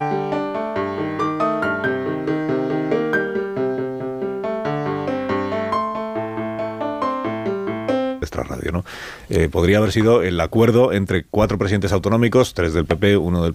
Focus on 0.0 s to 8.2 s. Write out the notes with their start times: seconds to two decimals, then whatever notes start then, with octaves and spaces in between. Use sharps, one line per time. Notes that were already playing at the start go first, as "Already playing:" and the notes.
Already playing: D3 G5
0.11 G3
0.32 D4
0.55 A3
0.76 G2
0.98 D#3
1.19 D#3 D6
1.40 A3 D#6
1.62 G2 F6
1.84 C3 G6
2.06 D#3
2.27 D#3
2.49 C3
2.70 D#3
2.91 A#3
3.13 G3 G6
3.35 G3
3.56 C3
3.78 C3
4.00 C3
4.22 G3
4.44 A3
4.65 D3
4.86 G2
5.08 C4
5.29 G2
5.52 A3
5.72 A3 C6
5.95 A3
6.15 A2
6.37 A2
6.59 A3
6.81 D4
7.02 C4 C6
7.24 A2
7.46 G3
7.67 A2
7.89 C4